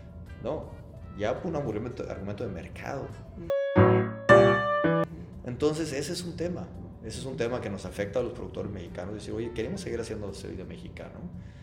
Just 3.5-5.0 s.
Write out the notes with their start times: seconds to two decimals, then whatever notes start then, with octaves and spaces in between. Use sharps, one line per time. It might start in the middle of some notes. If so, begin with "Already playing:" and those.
Already playing: C#5
3.76 A1 A2 F#3
4.29 C2 A#2 G3 D5
4.84 E3